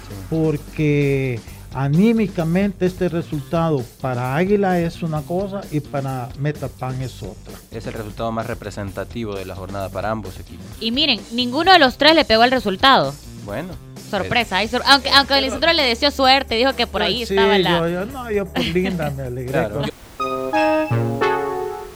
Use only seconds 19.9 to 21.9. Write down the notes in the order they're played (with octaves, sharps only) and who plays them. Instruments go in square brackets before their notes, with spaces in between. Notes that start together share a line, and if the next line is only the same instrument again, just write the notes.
[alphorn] C3 [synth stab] D#6
[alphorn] D#4 [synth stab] G#5 E7
[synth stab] A#2 [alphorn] C#3
[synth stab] F#4 G#4 A4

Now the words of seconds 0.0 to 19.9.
Porque anímicamente este resultado para Águila es una cosa y para Metapan es otra. Es el resultado más representativo de la jornada para ambos equipos. Y miren, ninguno de los tres le pegó el resultado. Bueno, sorpresa. aunque aunque Lisandro le deseó suerte, dijo que por ahí estaba la. Yo, yo, no, yo por linda me alegré.